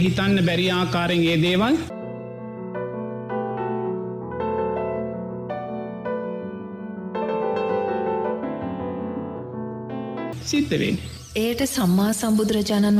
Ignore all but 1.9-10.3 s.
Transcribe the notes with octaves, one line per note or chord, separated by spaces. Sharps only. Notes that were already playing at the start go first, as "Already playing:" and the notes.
Already playing: F#3 A3 C5 E5
B2
B2
A3
F#3
B2 B4 D5
A3
B2
A3 G4 B4
B2
F#4 A4
A3
F#3
B2
E2
B4
A3 A4 C5
F#3 A4 C5
B2 C5 E5
A3
F#3
B2
B2 D5 F#5
A3
F#3
A3 B4 D5
F#3
G2
G2
A3
F#3
A3 A4 C5
D5
A4 C5
E3
G4 B4
G2 A4 C5
G2 G4 B4
A3 F#4 A4
E3 A4 C5
A3 B4 D5
D3 C4 E4
F#2 C4
F#2 B3
A3
D3
B2
A3
B2
A3 C4
B2
C4 E4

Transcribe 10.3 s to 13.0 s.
සිද්ධවෙන්. ඒයට සම්මා සම්බුදුරජාණන්